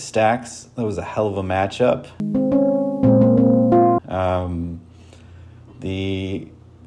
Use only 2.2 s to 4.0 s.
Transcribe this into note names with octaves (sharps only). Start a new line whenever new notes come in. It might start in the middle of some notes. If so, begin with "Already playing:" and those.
Already playing: D#3 G#3
C4
C#4
A#2 G#3 C4
A#3
C4
F4